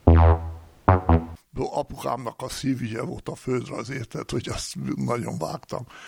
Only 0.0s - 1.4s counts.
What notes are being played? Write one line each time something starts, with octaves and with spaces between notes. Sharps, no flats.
E2
F#2
E2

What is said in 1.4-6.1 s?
apukámnak a szívügye volt a földrajz, érted, hogy azt nagyon vágtam.